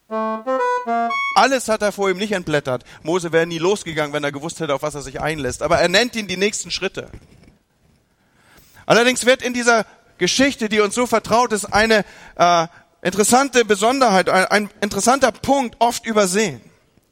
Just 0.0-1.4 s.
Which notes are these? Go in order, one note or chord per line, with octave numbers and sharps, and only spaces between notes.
A3
C4
B4
A#3
C#6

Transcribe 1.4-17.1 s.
Alles hat er vor ihm nicht entblättert. Mose wäre nie losgegangen, wenn er gewusst hätte, auf was er sich einlässt. Aber er nennt ihn die nächsten Schritte. Allerdings wird in dieser Geschichte, die uns so vertraut ist, eine äh, interessante Besonderheit, ein, ein interessanter Punkt oft übersehen.